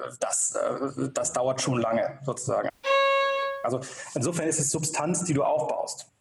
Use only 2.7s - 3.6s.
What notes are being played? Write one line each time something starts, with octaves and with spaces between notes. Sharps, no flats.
C#5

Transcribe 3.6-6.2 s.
Also insofern ist es Substanz, die du aufbaust.